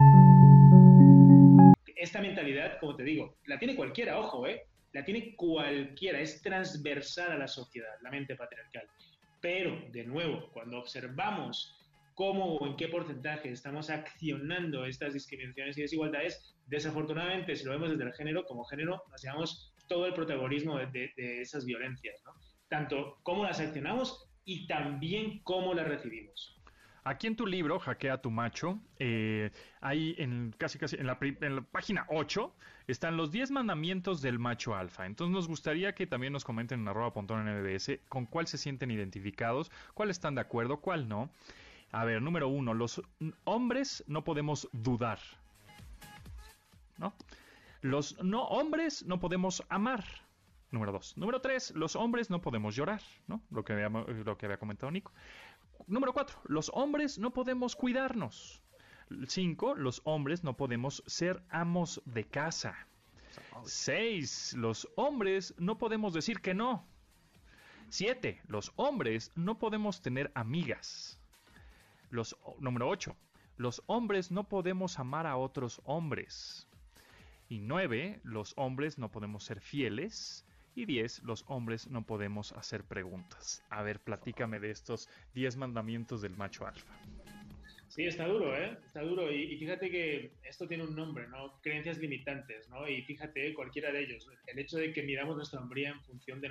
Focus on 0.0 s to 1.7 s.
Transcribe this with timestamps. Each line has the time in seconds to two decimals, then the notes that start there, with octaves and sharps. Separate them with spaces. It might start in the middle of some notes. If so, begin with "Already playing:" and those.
Already playing: C#3 A5
0.14 F#3
0.43 C#3
0.72 F#3
1.00 C#4
1.29 C#4
1.58 F#3 G#5